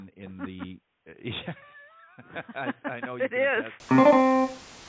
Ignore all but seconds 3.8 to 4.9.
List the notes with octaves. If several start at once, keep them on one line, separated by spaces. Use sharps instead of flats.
C3
C4
D4
C4